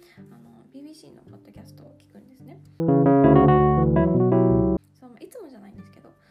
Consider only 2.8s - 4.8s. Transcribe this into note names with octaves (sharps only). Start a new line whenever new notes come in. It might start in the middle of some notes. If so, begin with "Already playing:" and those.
Already playing: E3
C#3
C#3
D2 E4
F#4
D2
F#4
D2
E3
F#3 E4
E4
B2
F#4
F#3 E4 G4
C#2